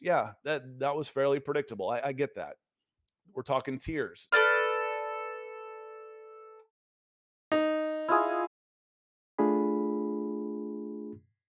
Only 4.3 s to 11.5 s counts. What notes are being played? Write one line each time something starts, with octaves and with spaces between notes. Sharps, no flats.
A4 B4 D5 F6
D#4
E4 F4 G#4
A3 D4 F4 G#4 B5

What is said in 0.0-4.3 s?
Yeah, that, that was fairly predictable. I, I get that. We're talking tiers.